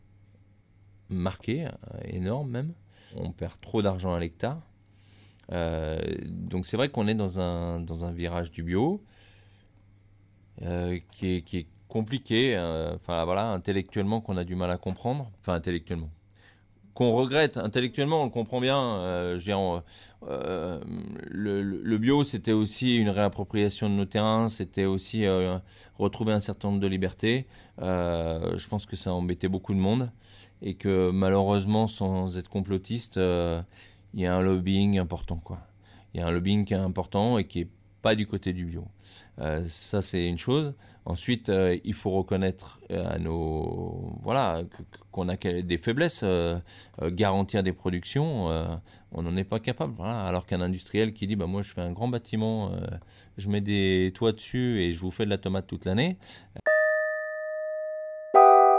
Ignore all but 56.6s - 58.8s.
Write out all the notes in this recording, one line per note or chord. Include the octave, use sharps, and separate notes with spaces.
D#5 A6
G4 B4 E5 F#5 G5 D#6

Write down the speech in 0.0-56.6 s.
marqué, euh, énorme même. On perd trop d'argent à l'hectare. Euh, donc c'est vrai qu'on est dans un, virage du bio euh, qui, est, qui est compliqué, enfin voilà, intellectuellement qu'on a du mal à comprendre, enfin intellectuellement, qu'on regrette intellectuellement, on le comprend bien. Euh, dire, euh, le, bio, c'était aussi une réappropriation de nos terrains, c'était aussi euh, retrouver un certain nombre de libertés. Je pense que ça a embêté beaucoup de monde et que malheureusement, sans être complotiste, il y a un lobbying important. Il y a un lobbying qui est important et qui est pas du côté du bio. Euh, ça, c'est une chose. Ensuite, euh, il faut reconnaître euh, à nos voilà qu'on a des faiblesses, garantir des productions, on n'en est pas capable. Alors qu'un industriel qui dit bah moi je fais un grand bâtiment, je mets des toits dessus et je vous fais de la tomate toute l'année,